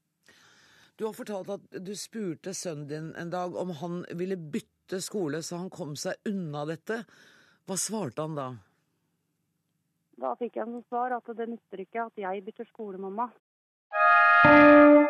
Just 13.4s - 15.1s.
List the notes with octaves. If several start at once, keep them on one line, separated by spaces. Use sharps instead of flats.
D#5 F5 G#5
D4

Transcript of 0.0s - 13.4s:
Du har fortalt at du spurte sønnen din en dag om han ville bytte skole så han kom seg unna dette. Hva svarte han da? Da fikk jeg som svar at det nytter ikke at jeg bytter skole, mamma.